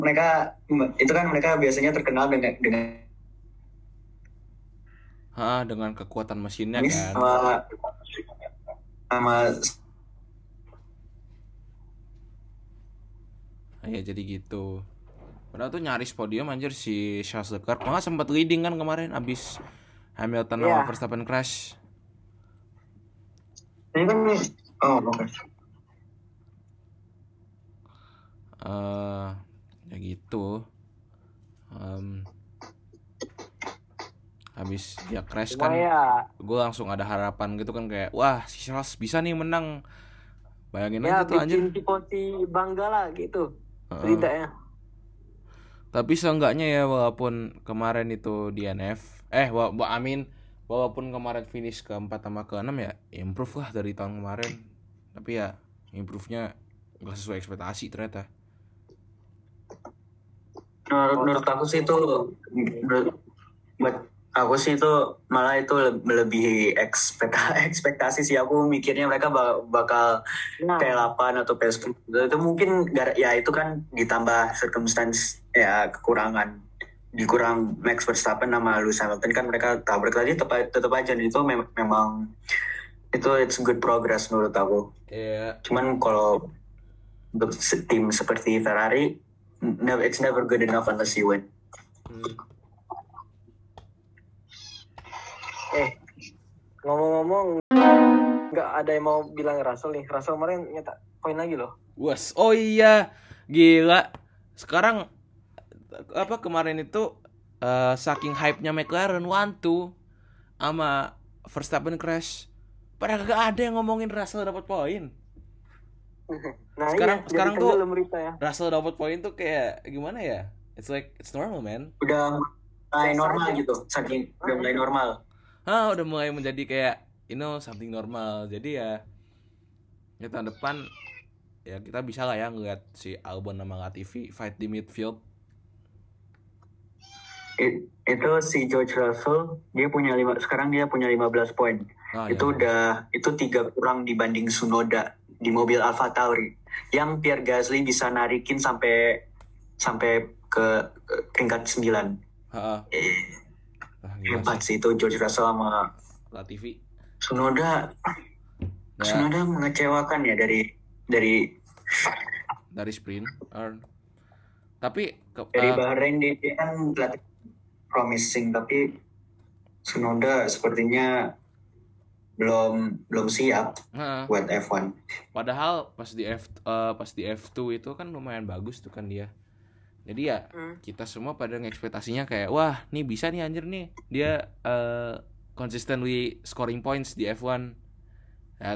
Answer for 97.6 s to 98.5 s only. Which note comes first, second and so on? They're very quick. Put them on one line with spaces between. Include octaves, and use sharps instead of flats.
C4 B3 D#4